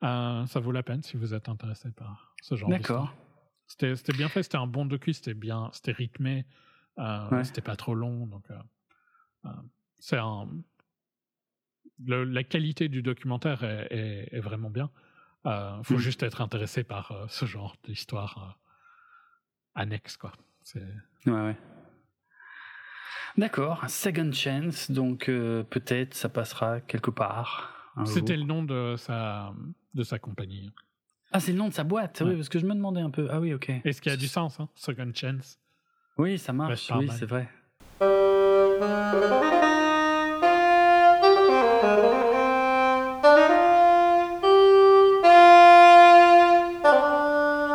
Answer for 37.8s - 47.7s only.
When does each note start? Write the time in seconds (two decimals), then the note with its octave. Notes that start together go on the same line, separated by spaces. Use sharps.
38.01 G3
38.81 G#3
39.13 G3
39.21 G#3
39.31 C4
39.42 D#4
39.52 F4
39.62 D#4
40.42 F4
41.22 G4
41.36 G4
41.50 C4
41.62 A#3
41.82 G#3
41.97 G#3
42.03 A#3
42.13 C4
42.23 A#3
42.33 C4
43.24 D4
43.36 D#4
43.49 F4
44.43 G4
45.24 F4
46.84 D4
46.93 C4
47.02 D4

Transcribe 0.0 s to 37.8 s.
Euh, ça vaut la peine si vous êtes intéressé par ce genre D'accord. C'était bien fait, c'était un bon docu, c'était bien, c'était rythmé, euh, c'était pas trop long, donc euh, c'est un. la qualité du documentaire est, est, vraiment bien. Il faut mm. juste être intéressé par ce genre d'histoire annexe, quoi. Ouais, ouais. D'accord, Second Chance, donc peut-être ça passera quelque part. C'était le nom de sa, de sa compagnie. Ah, c'est le nom de sa boîte, oui, parce que je me demandais un peu. Ah oui, ok. Et ce qui a du sens, hein, Second Chance. Oui, ça marche, oui, c'est vrai.